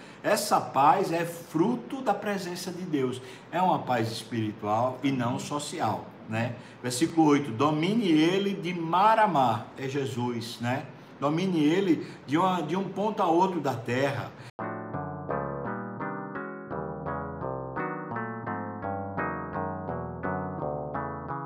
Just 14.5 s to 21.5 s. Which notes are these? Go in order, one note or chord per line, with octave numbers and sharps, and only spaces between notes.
A2 F3 A3 D4 F#4
F#2 D3 F3
C#2 C#3 F3 A3
A#2 G3 B3 D#4
C3 D#3 G3 B3 D4
E3 G#3 C#4 F#4
D#2 C#3 E3 G3
E2 C#3 E3 G#3 C#4
C2 C3 F3
D#3 F#3 B3 D4 F#4
A#2 F#3 A3
G#2 F3 A3 C4
G2 E3 G#3 C#4
E2 C#3 F#3 A#3 D#4
F#2 D#3 G#3
E2 B2 F#3 A#3
F#2 D3 F#3 B3
D2 C3 D#3
E2 C#3 E3 A3
C#3 E3